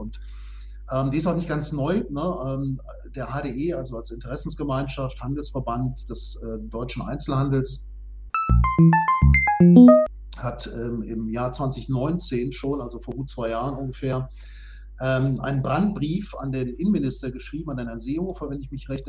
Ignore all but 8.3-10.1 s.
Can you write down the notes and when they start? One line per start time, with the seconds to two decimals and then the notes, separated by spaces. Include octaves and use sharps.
8.34 E6
8.50 A#1
8.64 C6
8.79 E3
8.93 A5
9.08 C6
9.22 C#2
9.34 C7
9.47 G#5
9.60 F3
9.76 B3
9.88 D#5